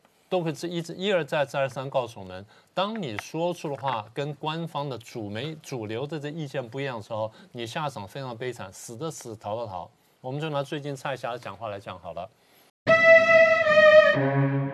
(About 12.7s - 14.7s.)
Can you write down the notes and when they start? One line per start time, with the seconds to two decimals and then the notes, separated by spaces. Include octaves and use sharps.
12.88 E5
13.66 D#5
14.17 C#3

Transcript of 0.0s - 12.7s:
都会一直一而再再而三告诉我们：当你说出的话跟官方的主媒主流的这意见不一样的时候，你下场非常悲惨，死的死，逃的逃。我们就拿最近蔡霞的讲话来讲好了。